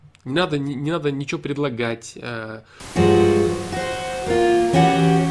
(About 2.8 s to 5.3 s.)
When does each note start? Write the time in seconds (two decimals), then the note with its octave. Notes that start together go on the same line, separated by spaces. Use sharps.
2.96 G2 F3 G#3 F#4
3.72 F#4 C5
4.26 A#3 F4
4.73 E3 C#4 F#4 G4 F#5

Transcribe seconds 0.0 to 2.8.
Не надо, не, не надо ничего предлагать, э,